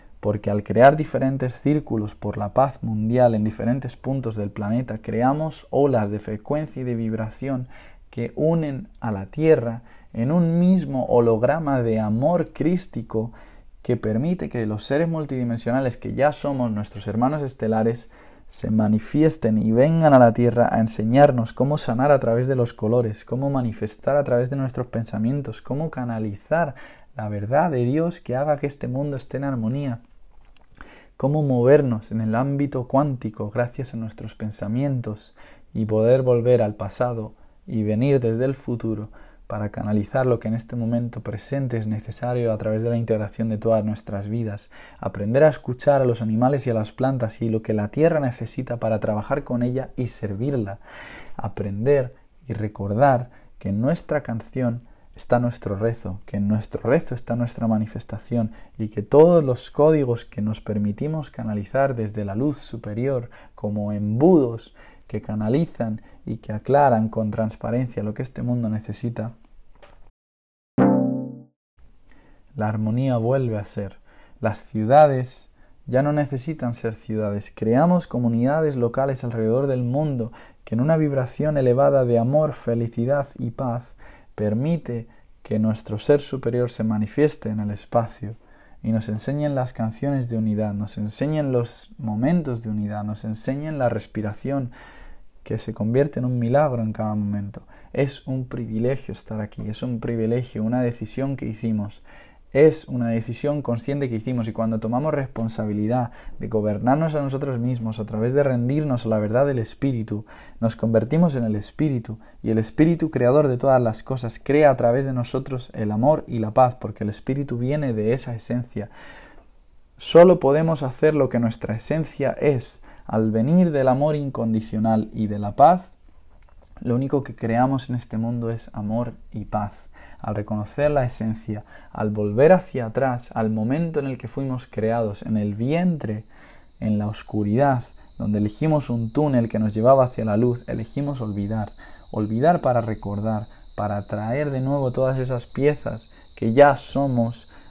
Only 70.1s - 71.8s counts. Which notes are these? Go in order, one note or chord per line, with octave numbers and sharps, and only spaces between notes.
C3 G3 A#3 C4 D4